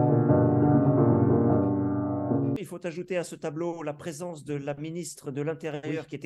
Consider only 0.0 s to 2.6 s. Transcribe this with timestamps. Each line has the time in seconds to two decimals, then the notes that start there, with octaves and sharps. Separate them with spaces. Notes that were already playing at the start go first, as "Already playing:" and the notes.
Already playing: B2 D3
0.08 A#2
0.29 G2 B2
0.62 D3
0.74 C#3
0.86 B2
0.97 A#2
1.10 G2
1.30 A#2
1.49 G2 B2
2.30 A#2 C#3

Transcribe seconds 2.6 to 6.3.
Il faut ajouter à ce tableau la présence de la ministre de l'Intérieur, qui est